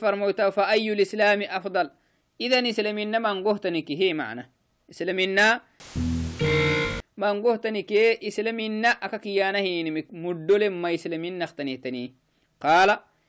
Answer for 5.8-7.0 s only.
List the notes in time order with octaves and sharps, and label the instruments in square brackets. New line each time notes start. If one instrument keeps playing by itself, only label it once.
[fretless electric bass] E2 B2
[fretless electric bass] F2 D3 D#3 [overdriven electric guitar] A#4 C5
[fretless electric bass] F#1